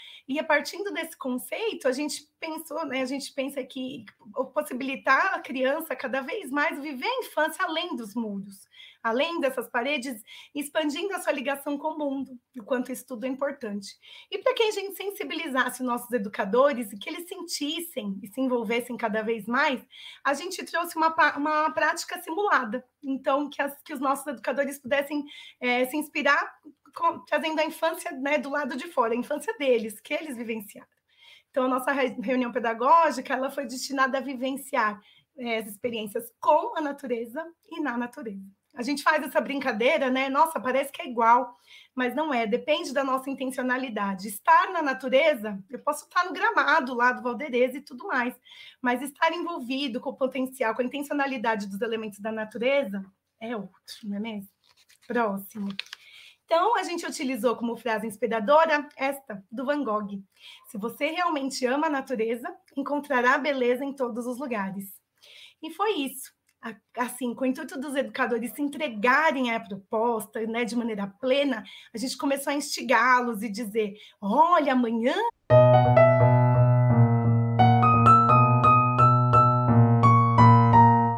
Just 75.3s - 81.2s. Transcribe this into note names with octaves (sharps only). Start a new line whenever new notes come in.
B2 D#5
F#5
B2
E5
B2
B2
A#2
A#2
A#2 F#5
D#6
A#2
E6
B2 D#6
B2 D#6
B2 E6
B2 E6
A#2
A#2 C#6
A#2 B5
A#2 A#5